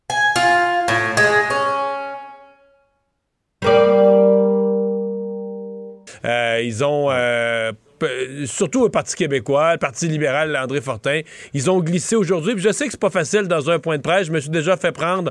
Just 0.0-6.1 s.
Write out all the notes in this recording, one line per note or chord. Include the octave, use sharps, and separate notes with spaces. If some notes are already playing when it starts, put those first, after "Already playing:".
G#5
F4
A2
G#3
C#4
G3 A#3 D5